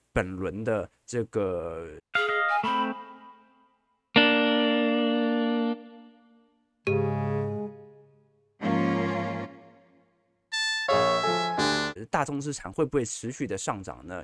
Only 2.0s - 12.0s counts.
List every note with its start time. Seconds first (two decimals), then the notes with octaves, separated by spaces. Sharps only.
2.15 G#4 F5
2.29 D#5 F5
2.49 G#5
2.64 A3 C4 B5
4.16 A#3 D4
6.87 G#2 C#3 G#3 G4
8.59 G#2 F3 A#3 C#4 F4
10.52 A5
10.88 A#1 G#4 C#5 E5 F5
11.24 F3 A4 G#5
11.58 D2 D3 D4 G4